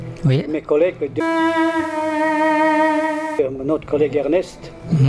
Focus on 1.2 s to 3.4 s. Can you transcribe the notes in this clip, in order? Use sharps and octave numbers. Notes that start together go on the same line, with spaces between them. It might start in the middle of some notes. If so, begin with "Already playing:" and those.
Already playing: E4
D#4